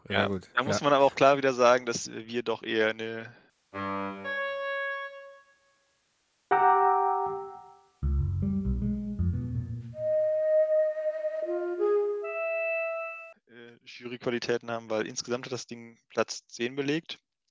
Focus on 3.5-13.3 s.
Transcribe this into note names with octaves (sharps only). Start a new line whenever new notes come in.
G2
C#5
G4 F#5 G5 A#5 D6 E6
C#2
F#1
G3
B1
G#3
F2
B2
A#2
D#5
F4
G#4
E5